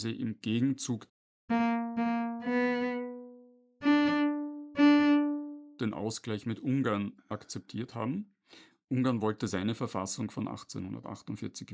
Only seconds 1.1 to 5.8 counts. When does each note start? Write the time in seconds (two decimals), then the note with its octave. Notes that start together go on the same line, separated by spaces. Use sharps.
1.50 A#3
1.97 A#3
2.44 B3
3.83 D4
4.77 D4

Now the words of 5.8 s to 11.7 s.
den Ausgleich mit Ungarn akzeptiert haben. Ungarn wollte seine Verfassung von 1848